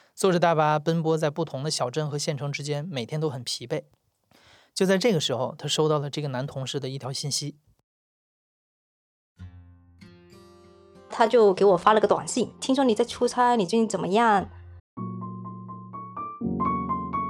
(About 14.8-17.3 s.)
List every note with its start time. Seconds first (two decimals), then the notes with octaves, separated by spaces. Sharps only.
14.97 A#2 F#3 A#3 C#6
15.21 C6
15.45 C6
15.68 C6
15.93 C#6
16.17 D6
16.41 E2 C#3 F#3 A#3
16.60 C6
16.65 C#6
16.89 C6
17.13 C#6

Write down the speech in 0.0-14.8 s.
坐着大巴奔波在不同的小镇和县城之间，每天都很疲惫。就在这个时候，他收到了这个男同事的一条信息，他就给我发了个短信，听说你在出差，你最近怎么样？